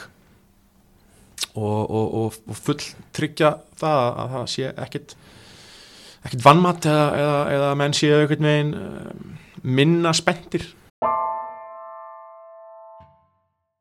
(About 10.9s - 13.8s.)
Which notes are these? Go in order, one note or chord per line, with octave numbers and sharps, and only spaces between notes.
E5 A5 C6 D6